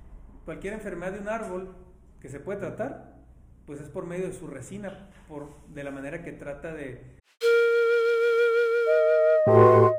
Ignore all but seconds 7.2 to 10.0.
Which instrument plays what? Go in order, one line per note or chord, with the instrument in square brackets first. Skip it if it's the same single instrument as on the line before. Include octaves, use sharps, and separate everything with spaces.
[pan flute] A#4
[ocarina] D#5
[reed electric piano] A2 G4 A4 [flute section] F#4 B4 C6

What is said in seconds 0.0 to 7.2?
cualquier enfermedad de un árbol que se puede tratar, pues es por medio de su resina, por, de la manera que trata de,